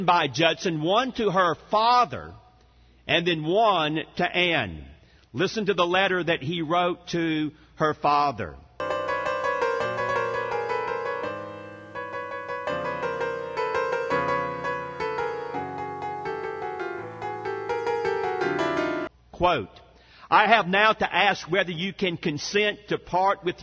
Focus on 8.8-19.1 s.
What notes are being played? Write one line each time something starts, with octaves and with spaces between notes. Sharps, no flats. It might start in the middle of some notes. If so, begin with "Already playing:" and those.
Already playing: F#2 D#3 F#3 F#4 G#4 B4 C5 D5
C5 D5
B4 C#5
C5 D5
B4 C#5
A#4 C5
A#2 F#3 C5 D5
B4 C#5
C#5
A#4 C5
B4 C#5
G#4 A#4
A4 B4
A#4 C5
B4 C#5
G#2 E3 C5 D5
B4 C#5
B4 C#5
B4 C#5
B4 C#5
E2 C#3 F3 C5 D5
B4 C#5
A#4 C5
A#4 C5
A4 B4
A#4 C5
A#4 C5
E2 C#3 F3 B4 C#5
B4 C#5
B4 C#5
A4 B4
G#4 A#4
F#2 C#3 E3 F#4 G#4
F#4 G#4
F#4 G#4
G4 A4
G4 A4
F#4 G#4
F4 G4
A2 E3
F#4 G#4
G4 A4
G#4 A#4
G#4 A#4
G4 A4
F#4 G#4
F2 D3 F#3 F4 G4
D4 E4
D#4 F4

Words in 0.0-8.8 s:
by Judson, one to her father and then one to Anne. Listen to the letter that he wrote to her father.